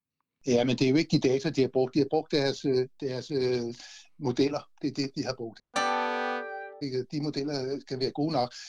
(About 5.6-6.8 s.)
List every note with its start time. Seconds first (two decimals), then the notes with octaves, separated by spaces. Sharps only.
5.76 B3 G4 A4 D5 G5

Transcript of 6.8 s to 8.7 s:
Ikke? De modeller skal være gode nok.